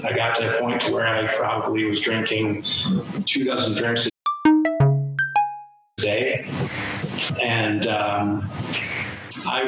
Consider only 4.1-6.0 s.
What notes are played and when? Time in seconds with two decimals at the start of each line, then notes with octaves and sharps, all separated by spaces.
4.26 D6
4.45 D#4
4.65 E5
4.80 C#3
5.19 G6
5.36 G#5